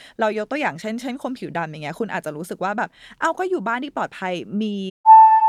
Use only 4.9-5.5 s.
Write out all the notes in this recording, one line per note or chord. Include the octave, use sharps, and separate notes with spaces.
A5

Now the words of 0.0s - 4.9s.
เรายกตัวอย่างเช่นเช่นคนผิวดำอย่างเงี้ยคุณอาจจะรู้สึกว่าแบบเอาก็อยู่บ้านที่ปลอดภัยมี